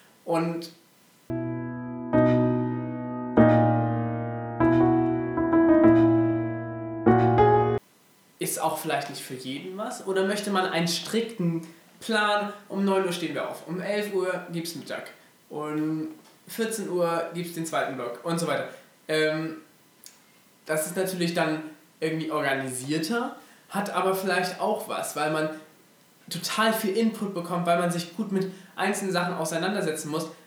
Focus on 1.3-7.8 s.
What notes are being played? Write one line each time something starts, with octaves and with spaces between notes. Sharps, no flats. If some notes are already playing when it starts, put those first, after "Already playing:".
Already playing: B2 E4
B2 D#4
A#2 D#4
B2 E4
F#4
E4
E4
D#4
A#2 E4
A#2 F#4
G#4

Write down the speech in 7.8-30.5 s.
ist auch vielleicht nicht für jeden was? Oder möchte man einen strikten Plan, um 9 Uhr stehen wir auf, um 11 Uhr gibt es Mittag, um 14 Uhr gibt es den zweiten Block und so weiter. Ähm, das ist natürlich dann irgendwie organisierter, hat aber vielleicht auch was, weil man total viel Input bekommt, weil man sich gut mit einzelnen Sachen auseinandersetzen muss